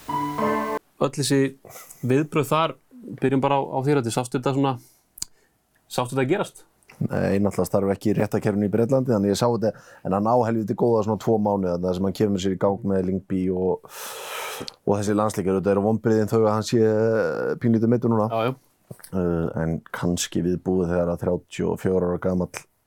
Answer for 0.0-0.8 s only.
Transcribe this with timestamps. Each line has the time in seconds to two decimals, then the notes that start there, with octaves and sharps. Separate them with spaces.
0.08 D3 B5
0.38 A3 D4 C6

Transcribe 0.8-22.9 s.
öll þessi viðbröð þar. Byrjum bara á, á þér, þetta sástu þetta svona, sástu þetta að gerast? Nei, náttúrulega starf ekki í réttakerfinu í Breitlandi þannig ég sá þetta, en hann á helviti góða svona tvo mánuða þar sem hann kemur sér í gang með Lingby og, og þessi landsleikar þetta eru vonbriðin þau að hann sé eh, pínlítið mittur núna. Já, já. uh, en kannski viðbúið þegar að 34 ára gamall